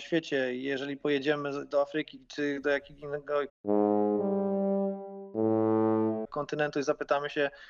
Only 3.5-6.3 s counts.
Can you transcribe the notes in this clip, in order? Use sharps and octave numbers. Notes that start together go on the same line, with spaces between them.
G#2
G3
A2